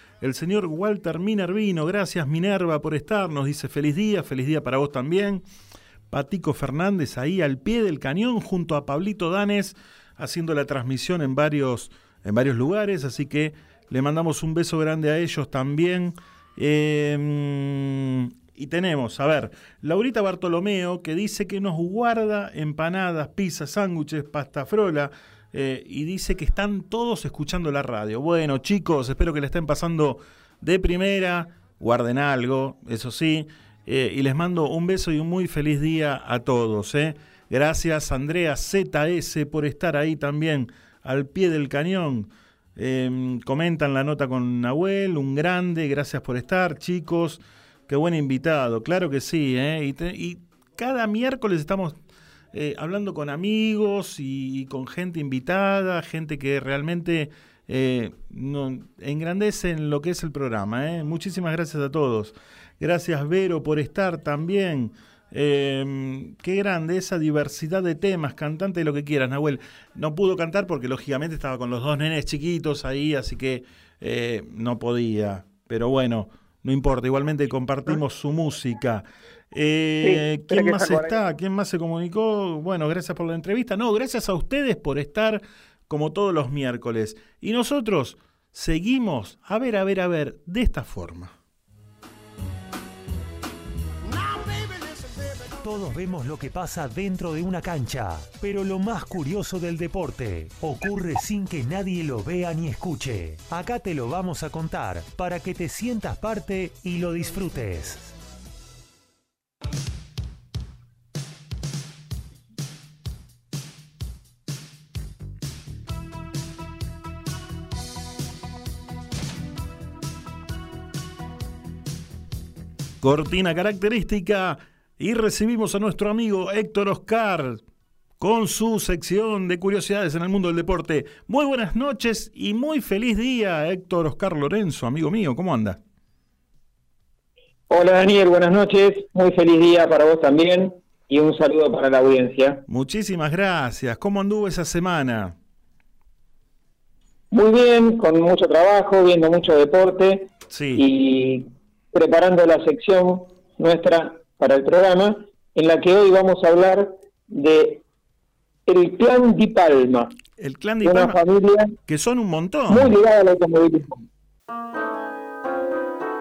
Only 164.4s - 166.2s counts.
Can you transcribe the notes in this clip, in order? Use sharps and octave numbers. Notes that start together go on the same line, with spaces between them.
A#3
A3 C#4 D#4 B4
G#5
C4 C#4 F4
D#4 B4
D#4 F#4 A4 E5